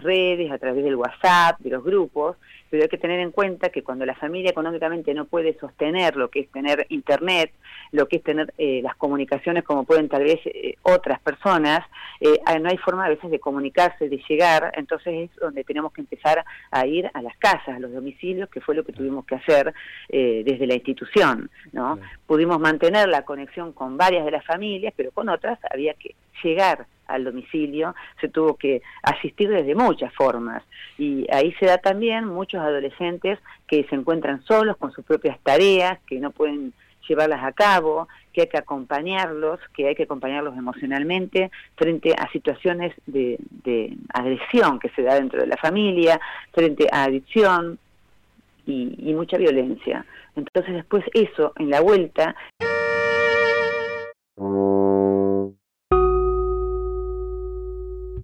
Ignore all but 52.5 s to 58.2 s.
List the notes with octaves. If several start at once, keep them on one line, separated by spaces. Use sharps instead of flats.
A#4 D5
G2
A1 F#4 D#6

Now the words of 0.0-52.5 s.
redes, a través del WhatsApp, de los grupos, pero hay que tener en cuenta que cuando la familia económicamente no puede sostener lo que es tener internet, lo que es tener eh, las comunicaciones como pueden tal vez eh, otras personas, eh, no hay forma a veces de comunicarse, de llegar, entonces es donde tenemos que empezar a ir a las casas, a los domicilios, que fue lo que tuvimos que hacer desde la institución, ¿no? Pudimos mantener la conexión con varias de las familias, pero con otras había que llegar al domicilio, se tuvo que asistir desde muchas formas. Y ahí se da también muchos adolescentes que se encuentran solos con sus propias tareas, que no pueden llevarlas a cabo, que hay que acompañarlos, que hay que acompañarlos emocionalmente frente a situaciones de, agresión que se da dentro de la familia, frente a adicción y mucha violencia. Entonces después eso en la vuelta